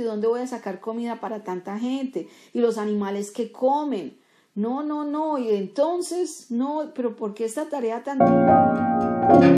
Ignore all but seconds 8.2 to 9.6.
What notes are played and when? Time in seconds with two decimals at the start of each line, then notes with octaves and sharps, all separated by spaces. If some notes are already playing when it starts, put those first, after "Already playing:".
Already playing: A#2 F3 A#3 C#4 C#5 F5 G5
8.47 D#5 G5
9.22 G5
9.29 C#3 F3 C4 C#5 F5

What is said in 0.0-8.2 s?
dónde voy a sacar comida para tanta gente y los animales que comen. No, no, no, y entonces, no, pero ¿por qué esta tarea tan